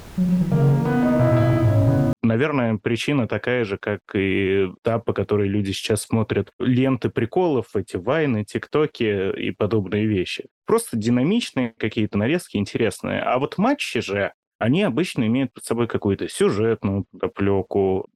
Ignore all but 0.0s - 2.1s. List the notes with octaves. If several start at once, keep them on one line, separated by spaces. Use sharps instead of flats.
F#3
F#3
E3
C#3 A#3
A#3
B3
D#4
B2 E4
A#2
E4
B2
A#2 D#4
G#2
C#4
A#2
C#3 B3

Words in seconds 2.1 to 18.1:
Наверное, причина такая же, как и та, по которой люди сейчас смотрят ленты приколов, эти вайны, тиктоки и подобные вещи. Просто динамичные какие-то нарезки интересные. А вот матчи же, они обычно имеют под собой какую-то сюжетную подоплеку.